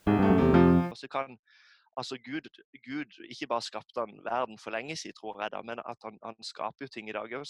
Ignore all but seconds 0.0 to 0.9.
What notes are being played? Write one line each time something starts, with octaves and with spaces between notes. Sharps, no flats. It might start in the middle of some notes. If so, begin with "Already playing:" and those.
C2 G#2
G2 A3
F#2
E2 C3
F2 F3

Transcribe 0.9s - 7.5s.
Og så kan altså Gud, Gud ikke bare skapte han verden for lenge siden, tror jeg, da, men at han, han skaper jo ting i dag òg.